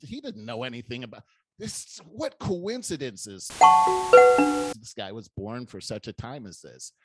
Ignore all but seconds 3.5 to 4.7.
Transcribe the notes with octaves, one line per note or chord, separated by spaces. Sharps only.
F#5 A5 C#6
F#4
B4 F#5
D4